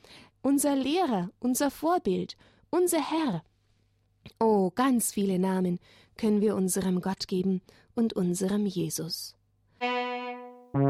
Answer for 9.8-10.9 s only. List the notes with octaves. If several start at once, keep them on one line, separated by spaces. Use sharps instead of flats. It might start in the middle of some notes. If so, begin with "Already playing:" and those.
Already playing: B3
C#3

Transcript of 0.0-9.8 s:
unser Lehrer, unser Vorbild, unser Herr. Oh, ganz viele Namen können wir unserem Gott geben und unserem Jesus.